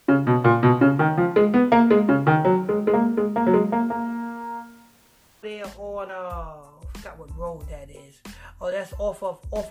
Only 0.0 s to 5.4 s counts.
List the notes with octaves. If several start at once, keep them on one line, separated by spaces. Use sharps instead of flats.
C#3
B2
A#2
B2
C#3
D#3
F3
G#3
B3
A#3
G#3
C#3
D#3
F#3
G#3
G#3
A#3
G#3
A#3
F#3
G#3
A#3
A#3